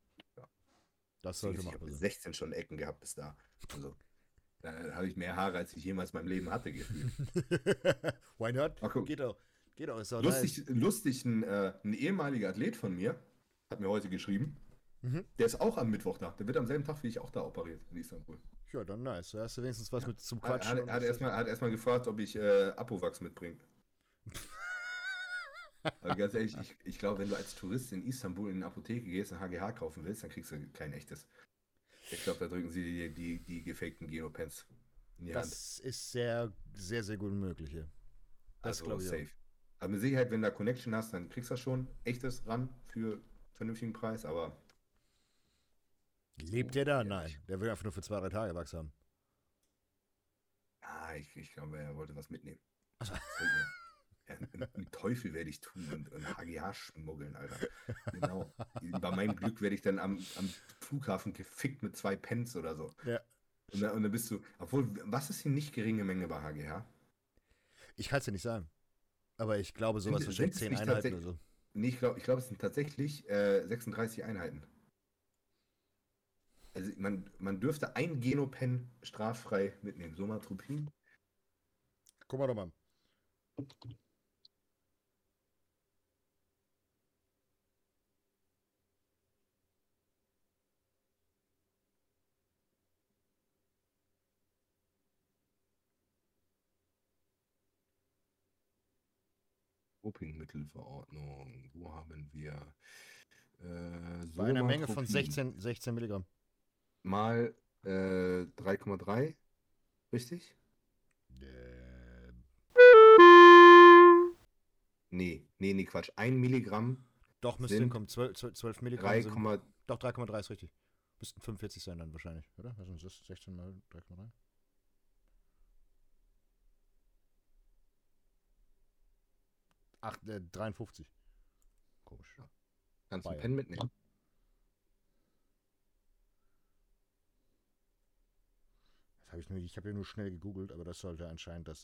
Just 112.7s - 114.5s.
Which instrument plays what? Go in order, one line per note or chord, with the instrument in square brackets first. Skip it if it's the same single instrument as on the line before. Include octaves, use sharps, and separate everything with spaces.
[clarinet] B4
A4
F4